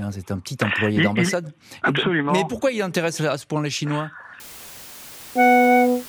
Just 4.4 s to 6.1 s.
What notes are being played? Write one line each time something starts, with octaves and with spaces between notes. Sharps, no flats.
B3 F#5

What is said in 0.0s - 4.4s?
Hein, c'est un petit employé d'ambassade Absolument. Mais pourquoi il intéresse à ce point les Chinois?